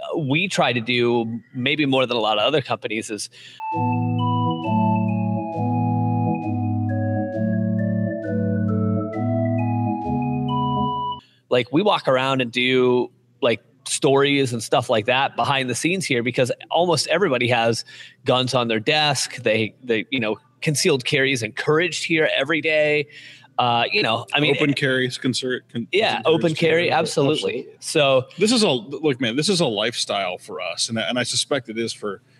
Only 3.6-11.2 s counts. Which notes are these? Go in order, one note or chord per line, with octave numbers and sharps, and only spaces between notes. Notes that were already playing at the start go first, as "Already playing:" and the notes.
Already playing: A5
A2 E3 B3
B5
A2 F#3 A3 A5
G#5
A2 E3 G#3 B3
G#2 G#3 B3
C#5
A2 F#3 A3
D5
G#2 F#3 A3 B4
A4
A2 G#3 B3 E5
G#5
E2 C#3 G#3 B3
B5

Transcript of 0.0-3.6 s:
we try to do, maybe more than a lot of other companies, is